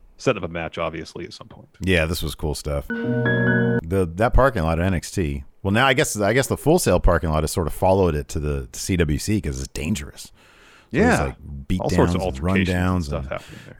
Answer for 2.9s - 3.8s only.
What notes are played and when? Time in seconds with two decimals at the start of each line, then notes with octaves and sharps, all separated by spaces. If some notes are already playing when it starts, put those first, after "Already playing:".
Already playing: A#3 F#6
3.04 B2
3.25 F#3 G#6
3.47 A#3 F#6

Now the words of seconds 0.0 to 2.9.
Set up a match, obviously, at some point. Yeah, this was cool stuff.